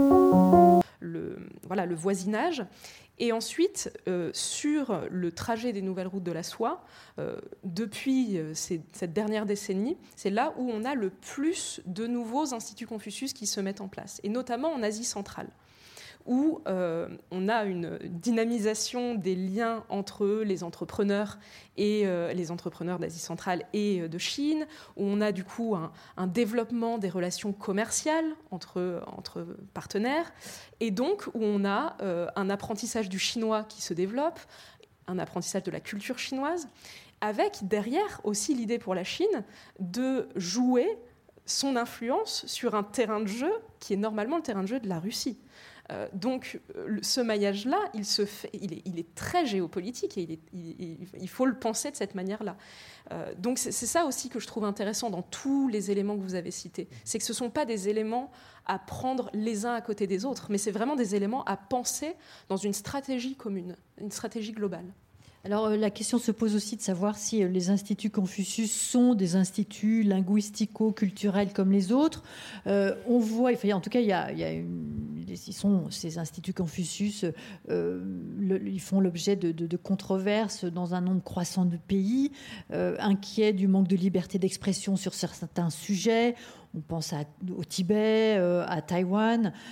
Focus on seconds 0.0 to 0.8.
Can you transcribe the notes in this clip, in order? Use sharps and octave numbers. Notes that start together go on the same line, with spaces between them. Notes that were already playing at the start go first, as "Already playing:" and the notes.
Already playing: C#4
F#4
F#3
F4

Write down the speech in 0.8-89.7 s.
le, voisinage. Et ensuite, euh, sur le trajet des nouvelles routes de la soie, euh, depuis euh, cette dernière décennie, c'est là où on a le plus de nouveaux instituts Confucius qui se mettent en place, et notamment en Asie centrale où euh, on a une dynamisation des liens entre les entrepreneurs et euh, les entrepreneurs d'Asie centrale et euh, de Chine, où on a du coup un, développement des relations commerciales entre, partenaires, et donc où on a un apprentissage du chinois qui se développe, un apprentissage de la culture chinoise, avec derrière aussi l'idée pour la Chine de jouer son influence sur un terrain de jeu qui est normalement le terrain de jeu de la Russie. Euh, donc euh, ce maillage-là, il, se fait, il, est, très géopolitique et il, faut le penser de cette manière-là. Euh, donc c'est ça aussi que je trouve intéressant dans tous les éléments que vous avez cités. C'est que ce ne sont pas des éléments à prendre les uns à côté des autres, mais c'est vraiment des éléments à penser dans une stratégie commune, une stratégie globale. Alors euh, la question se pose aussi de savoir si euh, les instituts Confucius sont des instituts linguistico-culturels comme les autres. Euh, on voit, en tout cas, il y a, une, ces instituts Confucius, ils font l'objet de, controverses dans un nombre croissant de pays, inquiets du manque de liberté d'expression sur certains sujets. On pense au Tibet, à Taïwan,